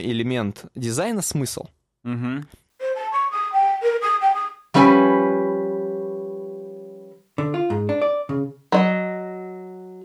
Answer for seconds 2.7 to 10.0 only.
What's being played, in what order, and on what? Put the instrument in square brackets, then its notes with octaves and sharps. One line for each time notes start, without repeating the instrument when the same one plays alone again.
[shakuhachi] C5
A5
C#6
D#6
G5
A#4
D#6
G5
D#6
[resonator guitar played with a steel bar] F3 G3 C#4 B4 G#5
[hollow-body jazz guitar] D3
F4
G#2
D4
D5
C#3
[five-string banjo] F#3 D#5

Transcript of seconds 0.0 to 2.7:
элемент дизайна смысл. Мгм.